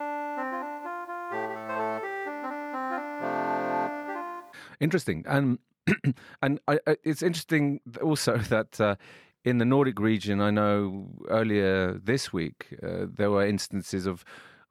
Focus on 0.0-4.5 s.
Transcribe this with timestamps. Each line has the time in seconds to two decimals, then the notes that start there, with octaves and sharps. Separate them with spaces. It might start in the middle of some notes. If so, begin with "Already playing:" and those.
Already playing: D4
0.37 C4
0.52 F4
0.61 D4
0.85 F4
1.08 F4
1.31 A2 A3 G4
1.49 G4
1.55 A4
1.69 C5
1.79 A4
2.03 G4
2.26 D4
2.43 C4
2.49 D4
2.73 C4
2.91 F4
2.97 D4
3.20 C3 F3 A3
4.08 G4
4.15 F4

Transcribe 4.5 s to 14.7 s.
interesting. And and I, I, it's interesting also that uh, in the Nordic region, I know earlier this week uh, there were instances of